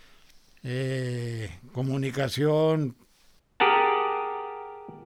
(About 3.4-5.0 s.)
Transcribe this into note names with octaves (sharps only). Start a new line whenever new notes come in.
G4 G#4 A#4 F#5 A5